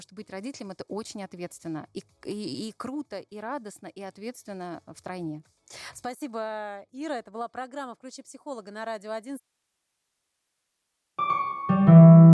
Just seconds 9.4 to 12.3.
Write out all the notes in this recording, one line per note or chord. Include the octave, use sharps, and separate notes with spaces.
D6
C#6
G3
E3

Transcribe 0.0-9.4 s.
что быть родителем— это очень ответственно. И, и, и круто, и радостно, и ответственно в тройне. Спасибо, Ира. Это была программа «Включи психолога» на Радио 1.